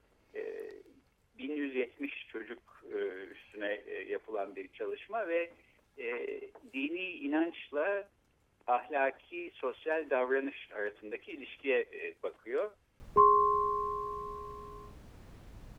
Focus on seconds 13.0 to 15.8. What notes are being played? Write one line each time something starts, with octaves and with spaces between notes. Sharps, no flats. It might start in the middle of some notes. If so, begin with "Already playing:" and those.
G#4 C6 C#6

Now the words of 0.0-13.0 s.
E, 1170 çocuk e, üstüne yapılan bir çalışma ve dini inançla ahlaki sosyal davranış arasındaki ilişkiye bakıyor.